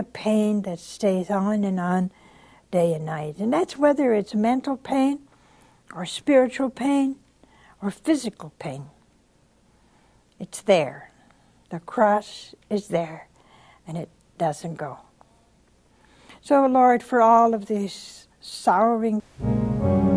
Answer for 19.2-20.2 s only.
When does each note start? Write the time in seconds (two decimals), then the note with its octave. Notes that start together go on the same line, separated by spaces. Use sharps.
19.39 F1 A#1 C#3 G#3 A#3
19.79 A1 F#2 F#3 G3 C#4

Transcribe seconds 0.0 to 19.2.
of pain that stays on and on day and night. And that's whether it's mental pain or spiritual pain or physical pain. It's there. The cross is there and it doesn't go. So, Lord, for all of these sorrowing